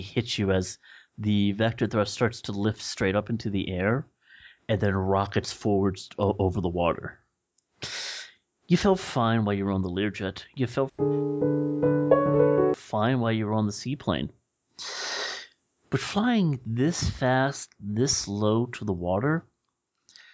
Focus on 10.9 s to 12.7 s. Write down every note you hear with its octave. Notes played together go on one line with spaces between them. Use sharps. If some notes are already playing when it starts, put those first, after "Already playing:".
D3 G#4
D3 B4
D3 B4
C#5
D3
A4
B4
F#4